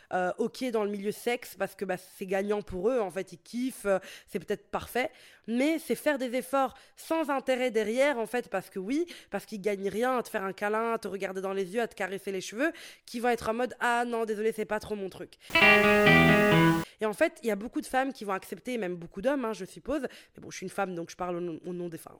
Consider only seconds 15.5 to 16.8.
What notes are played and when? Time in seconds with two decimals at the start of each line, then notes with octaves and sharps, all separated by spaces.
15.55 E4
15.61 G#3 G4
15.84 G#3
16.06 E2 G4
16.29 G#3
16.52 E3